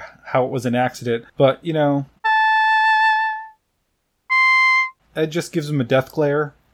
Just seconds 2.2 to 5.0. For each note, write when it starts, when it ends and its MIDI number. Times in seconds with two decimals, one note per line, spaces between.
2.25 3.50 81
4.31 4.84 84